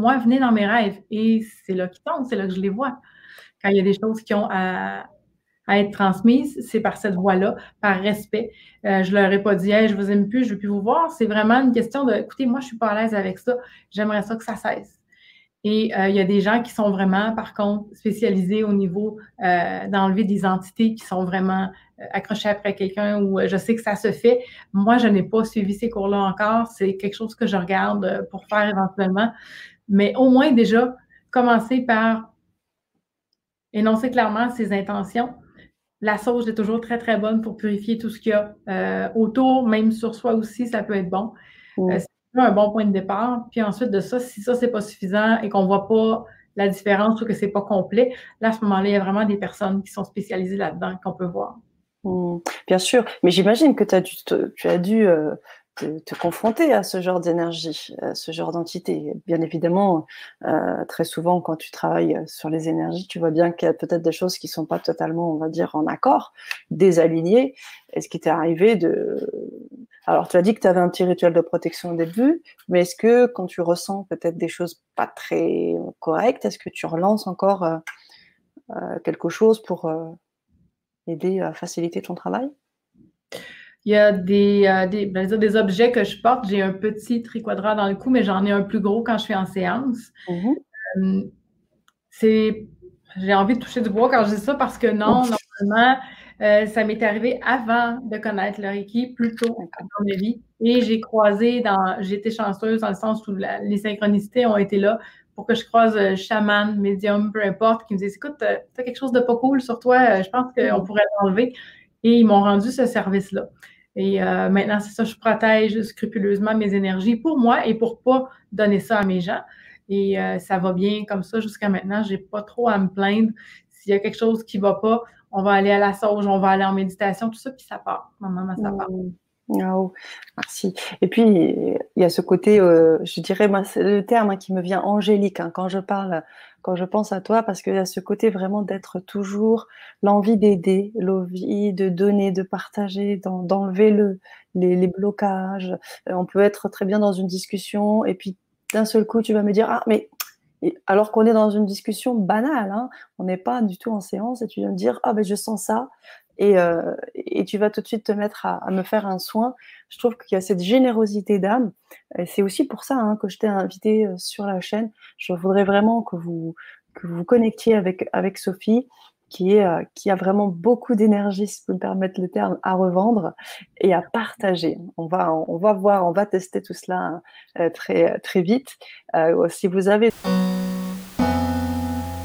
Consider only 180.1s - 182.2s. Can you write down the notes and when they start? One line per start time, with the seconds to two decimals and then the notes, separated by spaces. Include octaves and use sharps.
180.25 F#3 B3
181.19 F2 E3 B3